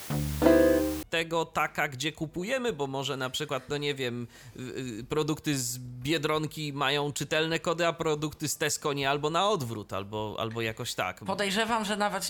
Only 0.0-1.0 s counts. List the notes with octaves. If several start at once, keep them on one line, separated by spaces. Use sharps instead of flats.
D2
B3 D#4 E4 G4 C5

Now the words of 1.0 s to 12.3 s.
tego taka, gdzie kupujemy, bo może na przykład, no nie wiem, y, produkty z Biedronki mają czytelne kody, a produkty z Tesco nie, albo na odwrót, albo, albo jakoś tak. Podejrzewam, że nawet